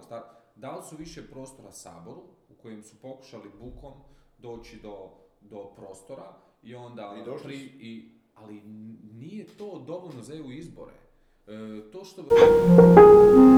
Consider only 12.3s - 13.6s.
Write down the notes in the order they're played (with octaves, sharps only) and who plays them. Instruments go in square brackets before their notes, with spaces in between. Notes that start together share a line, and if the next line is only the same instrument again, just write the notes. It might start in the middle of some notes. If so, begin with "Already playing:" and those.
Already playing: [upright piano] A#4
A#4
[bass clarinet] F3
[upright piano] A#4
G#4
[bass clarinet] C4